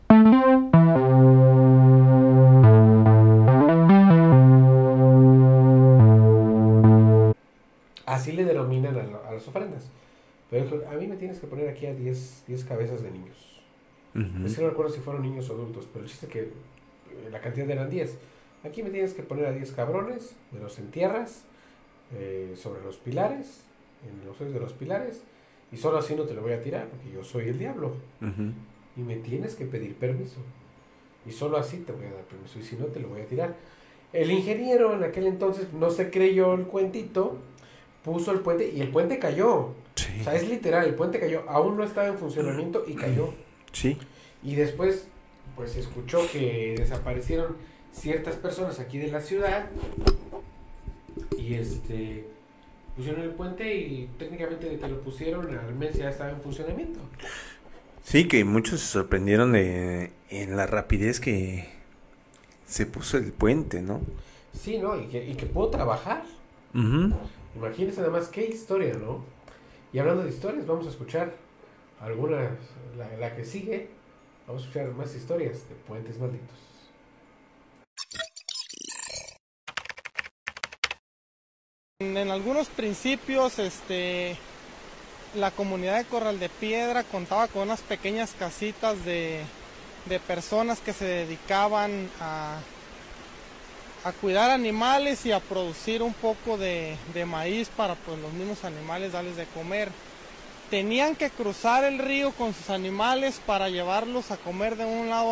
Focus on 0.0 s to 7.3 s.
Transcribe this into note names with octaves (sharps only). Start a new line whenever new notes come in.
A3
A3
C4
E3
C3
A2
A2
C3
D3
E3
G3
E3
C3
A2
A2